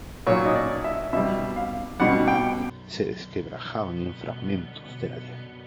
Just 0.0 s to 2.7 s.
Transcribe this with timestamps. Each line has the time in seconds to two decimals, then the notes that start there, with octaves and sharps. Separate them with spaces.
0.27 A#2 F#3 C#5
0.46 D#5
0.55 D5
0.84 E5
1.13 B2 G3 E5
1.56 F5
2.00 B2 G3 F#5
2.28 G5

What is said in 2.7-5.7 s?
se desquebrajaban en fragmentos de la